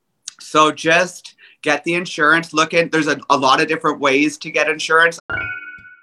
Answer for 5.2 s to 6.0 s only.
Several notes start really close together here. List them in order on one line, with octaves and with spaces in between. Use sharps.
F6 F#6 C#7 D#7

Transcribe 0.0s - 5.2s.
so just get the insurance. Look at there's a, a lot of different ways to get insurance.